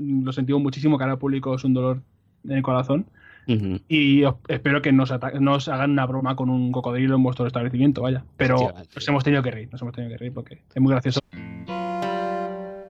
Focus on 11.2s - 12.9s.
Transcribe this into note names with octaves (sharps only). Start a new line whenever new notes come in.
F2 A2
F#3 F4 B4
G3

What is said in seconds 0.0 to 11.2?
Lo sentimos muchísimo, cara al público es un dolor en el corazón. Y os- espero que nos, ata- no os hagan una broma con un cocodrilo en vuestro establecimiento, vaya. Pero nos hemos tenido que reír, nos hemos tenido que reír porque es muy gracioso.